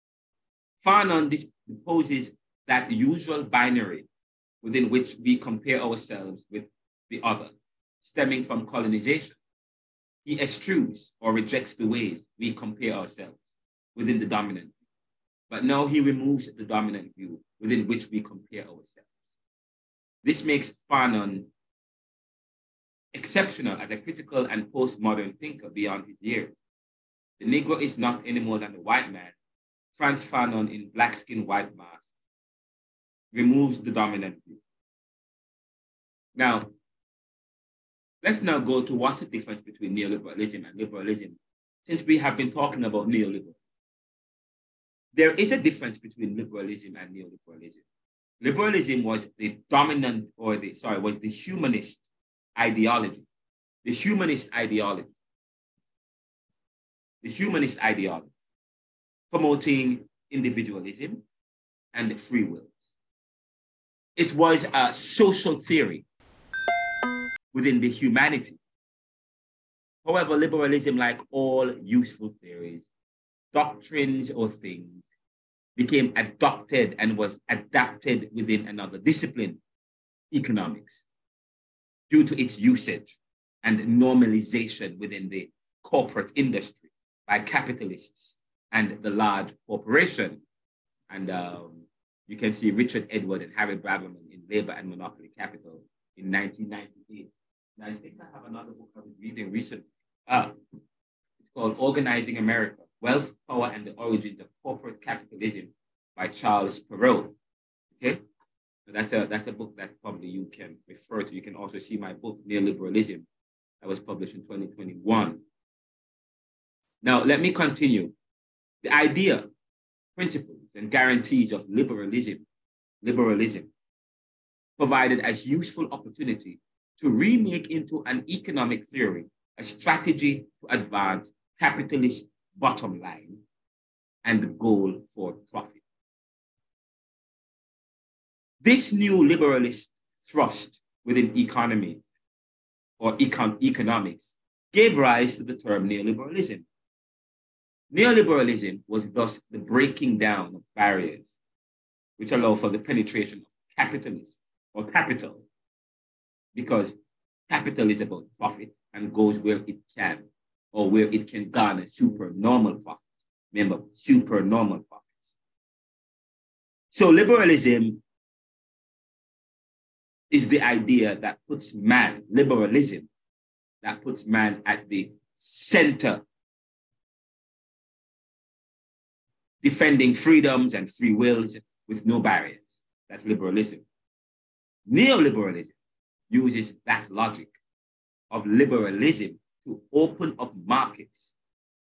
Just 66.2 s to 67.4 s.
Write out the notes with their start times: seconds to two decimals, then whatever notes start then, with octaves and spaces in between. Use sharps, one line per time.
66.53 G6
66.68 F5 C7
67.03 B3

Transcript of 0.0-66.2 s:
Fanon disposes that usual binary within which we compare ourselves with the other, stemming from colonization. He eschews or rejects the ways we compare ourselves within the dominant view. But now he removes the dominant view within which we compare ourselves. This makes Fanon exceptional as a critical and postmodern thinker beyond his years. The Negro is not any more than the white man. Frantz Fanon in Black Skin, White Mask removes the dominant view. Now, let's now go to what's the difference between neoliberalism and liberalism, since we have been talking about neoliberalism. There is a difference between liberalism and neoliberalism. Liberalism was the dominant, or the sorry, was the humanist ideology. The humanist ideology. The humanist ideology promoting individualism and the free will. It was a social theory